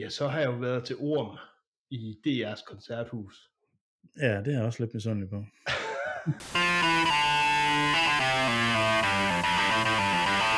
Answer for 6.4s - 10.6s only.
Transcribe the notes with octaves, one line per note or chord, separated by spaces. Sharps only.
F3
E3
E3
D3
E3
D3
C3
A#2
A2
G2
F2
F2
G2
A2
A2
G2
F2
G2
A2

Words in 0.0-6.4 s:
Ja, så har jeg jo været til Orm i DR's koncerthus. Ja, det er jeg også lidt misundelig på.